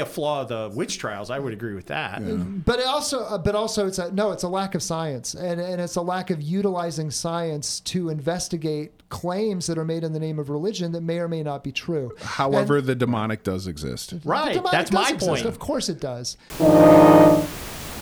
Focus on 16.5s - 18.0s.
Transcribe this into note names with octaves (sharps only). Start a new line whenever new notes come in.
G#2 D#3 F3 D4 D#5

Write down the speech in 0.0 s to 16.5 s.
a flaw of the witch trials. I would agree with that. but it also, uh, but also, it's a no. It's a lack of science, and and it's a lack of utilizing science science to investigate claims that are made in the name of religion that may or may not be true. However, the demonic does exist. Right. That's my exist. point. Of course it does.